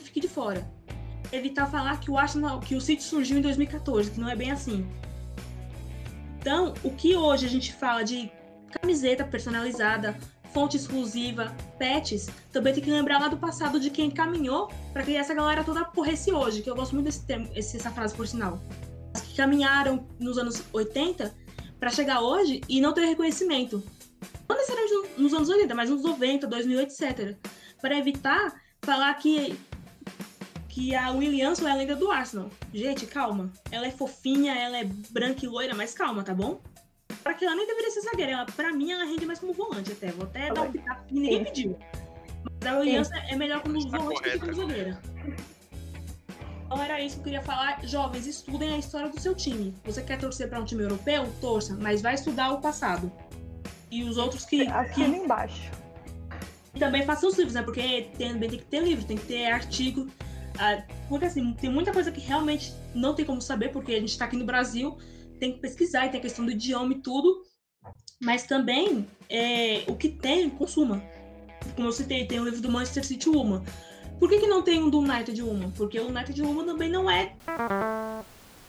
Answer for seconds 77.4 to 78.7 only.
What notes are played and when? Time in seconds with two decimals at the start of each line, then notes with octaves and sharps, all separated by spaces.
77.48 E4
77.59 A#3
77.70 G3
77.81 A3